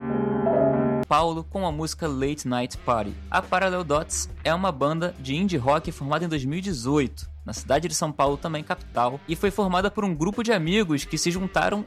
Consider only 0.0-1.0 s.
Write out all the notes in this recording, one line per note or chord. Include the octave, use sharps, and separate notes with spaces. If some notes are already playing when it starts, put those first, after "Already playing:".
Already playing: D#2 C#3
G#3
D#2
E5
C#3 D#5
D#2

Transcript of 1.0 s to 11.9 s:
Paulo com a música Late Night Party. A Parallel Dots é uma banda de indie rock formada em 2018 na cidade de São Paulo, também capital, e foi formada por um grupo de amigos que se juntaram